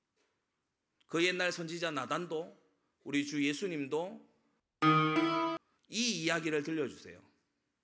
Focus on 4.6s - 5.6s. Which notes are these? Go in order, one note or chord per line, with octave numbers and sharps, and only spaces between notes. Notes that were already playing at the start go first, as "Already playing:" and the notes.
D#3
E4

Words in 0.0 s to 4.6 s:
그 옛날 선지자 나단도 우리 주 예수님도